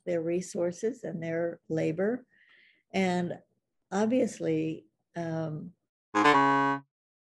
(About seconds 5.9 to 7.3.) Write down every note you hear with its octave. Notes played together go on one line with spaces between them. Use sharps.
G#2
D3
C#3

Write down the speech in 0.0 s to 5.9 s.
their resources and their labor and obviously um,